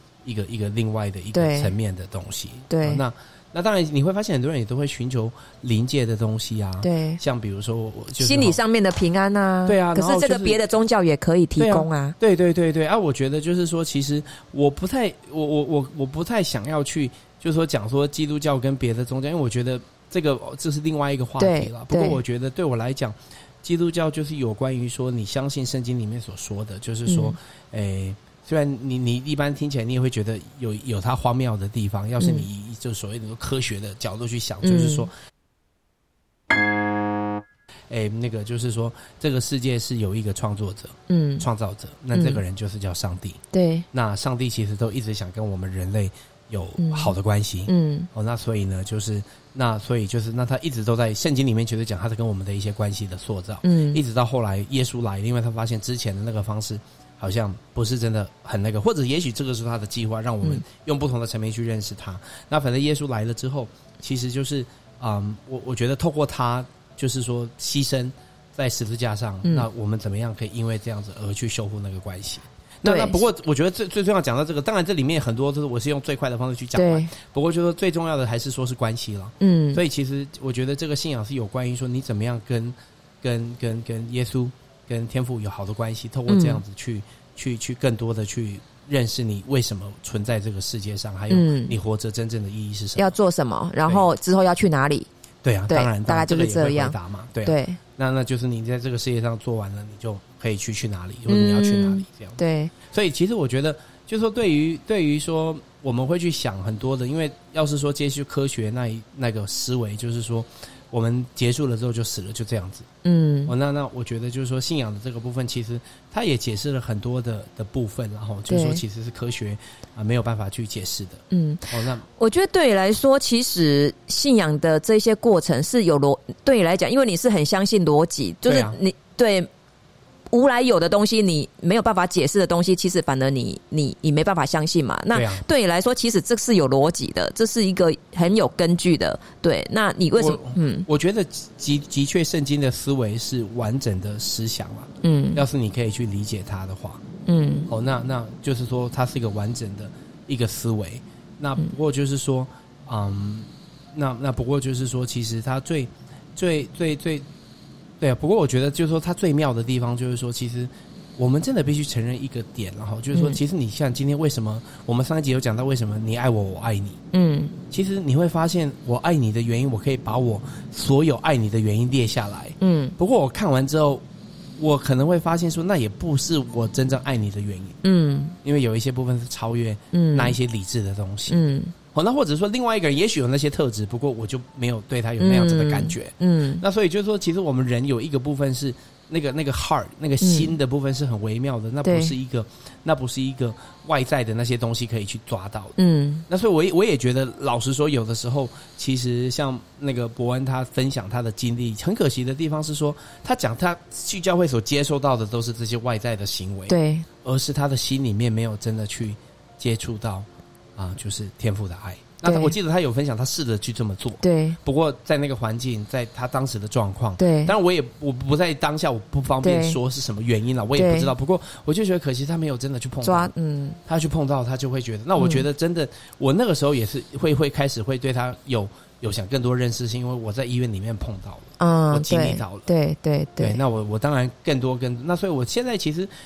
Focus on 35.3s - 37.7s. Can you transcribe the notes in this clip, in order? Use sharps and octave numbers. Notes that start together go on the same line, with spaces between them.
G#2 G#6 C7